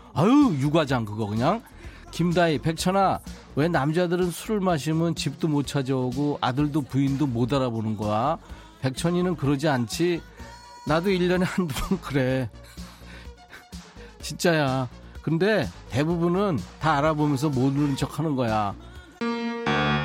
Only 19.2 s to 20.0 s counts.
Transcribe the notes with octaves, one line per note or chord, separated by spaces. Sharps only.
A#3
D2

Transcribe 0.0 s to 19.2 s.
아유, 유과장 그거 그냥. 김다희, 백천아, 왜 남자들은 술을 마시면 집도 못 찾아오고 아들도 부인도 못 알아보는 거야? 백천이는 그러지 않지? 나도 1년에 한두 번 그래. 진짜야. 근데 대부분은 다 알아보면서 모르는 척 하는 거야.